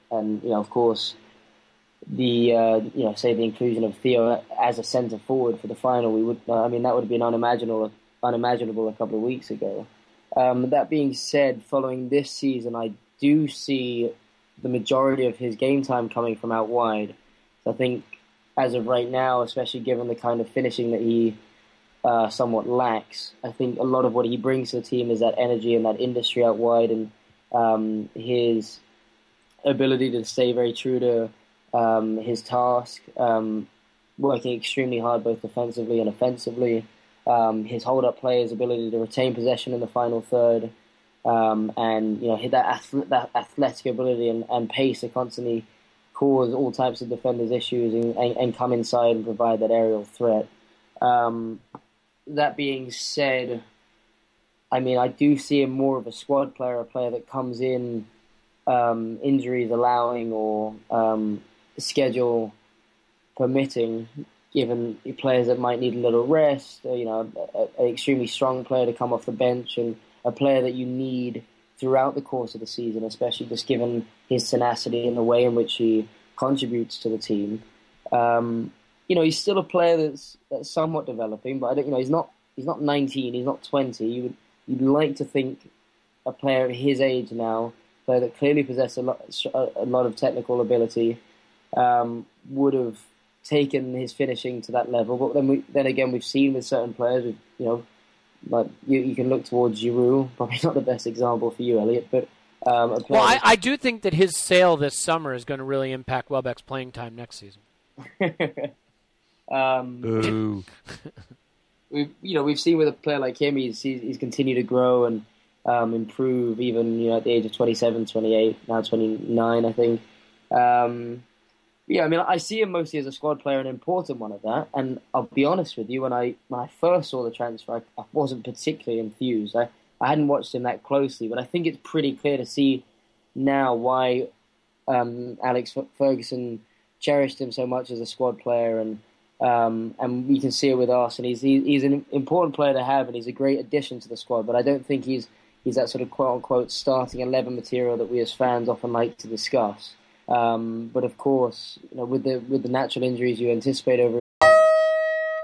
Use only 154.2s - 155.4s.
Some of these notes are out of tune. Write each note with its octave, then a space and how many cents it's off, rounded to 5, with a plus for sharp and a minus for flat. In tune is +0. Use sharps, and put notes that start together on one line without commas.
D#5 +30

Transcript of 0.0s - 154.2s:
And you know, of course, the uh, you know, say the inclusion of Theo as a centre forward for the final, we would. I mean, that would have been unimaginable, unimaginable a couple of weeks ago. Um, that being said, following this season, I do see the majority of his game time coming from out wide. So I think, as of right now, especially given the kind of finishing that he uh, somewhat lacks. I think a lot of what he brings to the team is that energy and that industry out wide, and um, his ability to stay very true to um, his task, um, working extremely hard both defensively and offensively. Um, his hold-up play, his ability to retain possession in the final third, um, and you know that that athletic ability and, and pace to constantly cause all types of defenders issues and, and, and come inside and provide that aerial threat. Um, that being said, I mean, I do see him more of a squad player, a player that comes in, um, injuries allowing or um, schedule permitting, given players that might need a little rest, you know, an extremely strong player to come off the bench and a player that you need throughout the course of the season, especially just given his tenacity and the way in which he contributes to the team. Um, you know, he's still a player that's, that's somewhat developing, but I don't, you know, he's not he's not 19, he's not 20. You would you'd like to think a player of his age now, player that clearly possesses a lot a lot of technical ability, um, would have taken his finishing to that level. But then we, then again, we've seen with certain players, with, you know, like you, you can look towards Giroud, probably not the best example for you, Elliot, but. Um, a Well, I, I do think that his sale this summer is going to really impact Welbeck's playing time next season. um, Boo. we've you know we've seen with a player like him, he's he's, he's continued to grow and um, improve, even you know at the age of 27, 28, now 29, I think. Um, yeah, I mean, I see him mostly as a squad player, an important one at that. And I'll be honest with you, when I when I first saw the transfer, I, I wasn't particularly enthused. I, I hadn't watched him that closely, but I think it's pretty clear to see now why um, Alex Ferguson cherished him so much as a squad player, and um, and we can see it with us. And he's he, he's an important player to have, and he's a great addition to the squad. But I don't think he's he's that sort of quote unquote starting eleven material that we as fans often like to discuss. Um, but of course, you know, with the with the natural injuries you anticipate over